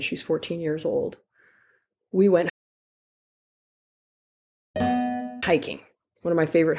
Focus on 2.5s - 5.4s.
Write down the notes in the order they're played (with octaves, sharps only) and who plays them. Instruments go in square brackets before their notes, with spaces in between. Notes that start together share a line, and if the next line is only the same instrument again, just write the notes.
[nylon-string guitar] B3 D#5